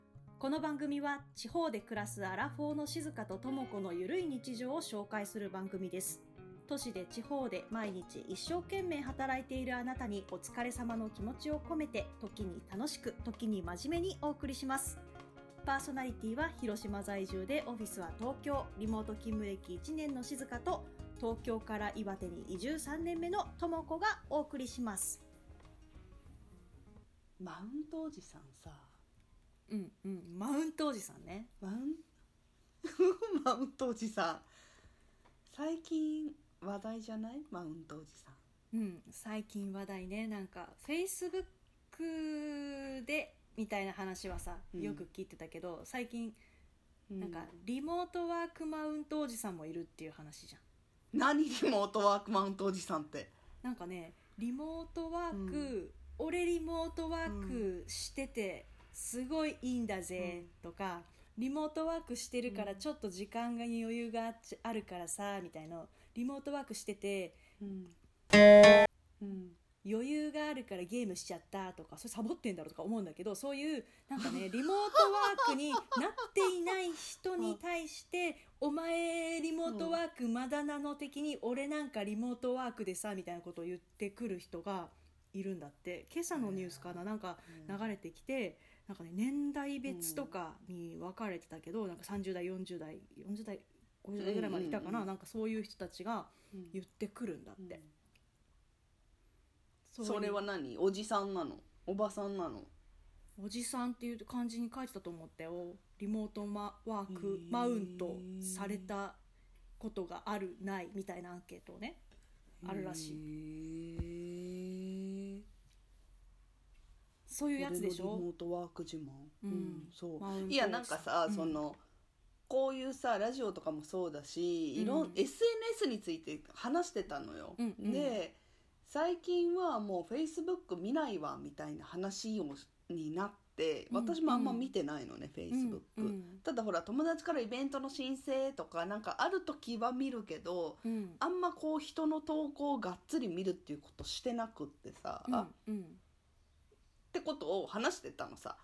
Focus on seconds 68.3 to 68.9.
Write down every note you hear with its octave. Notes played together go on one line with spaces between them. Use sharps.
G#3
A3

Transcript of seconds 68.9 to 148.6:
うん余裕があるからゲームしちゃったとかそれサボってんだろうとか思うんだけどそういうなんかね リモートワークになっていない人に対して「お前リモートワークまだなの?」的に「俺なんかリモートワークでさ」みたいなことを言ってくる人がいるんだって。今朝のニュースかな？なんか流れてきてなんかね年代別とかに分かれてたけどなんか30代40代40代 50代ぐらいまでいたかな？なんかそういう人たちが言ってくるんだって。そうそれは何？おじさんなの？おばさんなの？おじさんっていう感じに書いてたと思ったよ。リモートマワークマウントされたことがあるないみたいなアンケートをね。あるらしい。いそういうやつでしリモょートワーク自慢？うん。そマウント。ういやなんかさ、うん。その こういうさラジオとかもそうだし、いろうんん SNS について話してたのよ、うんうん。で最近はもうフェイスブック見ないわみたいな話をになってうん私もあんま見てないのね、フェイスブック、うんうん。ただほら友達からイベントの申請とかなんかある時は見るけどうん。あんまこう人の投稿をがっつり見るっていうことしてなくってさ、うんっうん。てことを話してたのさ。